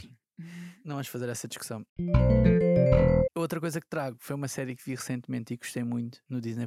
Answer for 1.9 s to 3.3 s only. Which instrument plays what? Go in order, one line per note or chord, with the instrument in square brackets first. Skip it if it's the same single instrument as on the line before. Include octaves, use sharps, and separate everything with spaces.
[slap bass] F3
[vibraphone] D5
[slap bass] B1
[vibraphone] C5
[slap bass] A3 [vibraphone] B4
[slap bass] F3 [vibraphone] A4
[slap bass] F3 [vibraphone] C5
[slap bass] C3 [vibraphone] D5
[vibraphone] C5
[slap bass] E1
[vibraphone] B4
C5